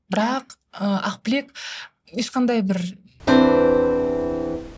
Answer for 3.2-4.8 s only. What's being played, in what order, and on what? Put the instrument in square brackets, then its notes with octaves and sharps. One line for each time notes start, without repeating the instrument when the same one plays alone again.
[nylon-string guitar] E2 E3 C4 D4 C5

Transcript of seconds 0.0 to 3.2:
Бірақ ә, ақбілек ешқандай бір